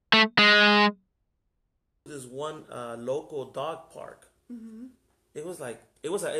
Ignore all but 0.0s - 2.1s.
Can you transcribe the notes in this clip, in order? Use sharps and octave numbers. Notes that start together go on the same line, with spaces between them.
A3
G#3